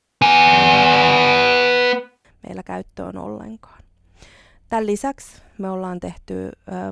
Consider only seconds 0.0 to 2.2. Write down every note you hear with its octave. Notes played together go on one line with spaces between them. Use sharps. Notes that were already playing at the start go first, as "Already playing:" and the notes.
B3 G#5